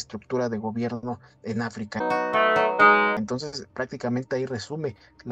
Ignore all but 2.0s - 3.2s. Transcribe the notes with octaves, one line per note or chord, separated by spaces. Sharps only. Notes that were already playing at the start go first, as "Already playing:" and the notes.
Already playing: F#3 B3 D#4
F#4
A3 B3
F#3
G#3 D#4